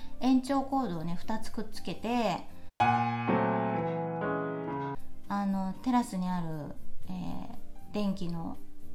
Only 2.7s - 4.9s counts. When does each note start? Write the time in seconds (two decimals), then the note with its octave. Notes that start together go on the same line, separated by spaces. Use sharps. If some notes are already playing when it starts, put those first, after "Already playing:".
2.80 A#2 F#5 G#5
3.28 F#3 A3 C4
3.74 E3
4.21 G#3 C#4
4.68 C#3